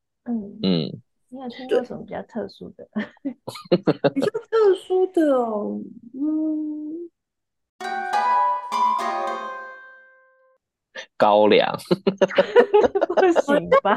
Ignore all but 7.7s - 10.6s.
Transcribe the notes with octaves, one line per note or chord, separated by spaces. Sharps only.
F#4 G5
B4 D5 G#5 B5
B5 C6 D6
F4 G4 C#5 D#5
C5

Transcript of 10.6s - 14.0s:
高粱。不行吧？